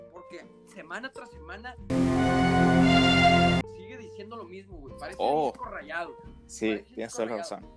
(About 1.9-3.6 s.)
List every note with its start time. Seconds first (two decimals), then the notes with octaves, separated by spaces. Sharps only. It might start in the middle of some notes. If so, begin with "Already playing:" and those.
Already playing: F2 C3 F3
2.16 F#5
2.81 F5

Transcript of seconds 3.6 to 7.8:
sigue diciendo lo mismo, güey. Parece oh, un rayado. Sí, tienes toda la razón.